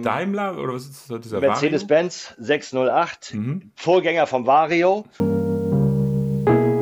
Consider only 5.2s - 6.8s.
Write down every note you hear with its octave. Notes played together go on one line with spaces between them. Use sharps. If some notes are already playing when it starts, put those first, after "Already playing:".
Already playing: G2 E3 G3 A#3 C#4 A#4
C#2 C#3 G3
B2 A#3 E4 G#4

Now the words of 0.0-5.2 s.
ähm, Daimler oder was ist das, dieser Mercedes-Benz 608, mhm. Vorgänger vom Vario,